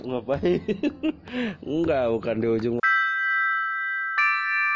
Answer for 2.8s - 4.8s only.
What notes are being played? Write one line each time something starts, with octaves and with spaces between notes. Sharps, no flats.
E6 G6 B6
D6 A6 D7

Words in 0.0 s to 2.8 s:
ngapain? Enggak bukan di ujung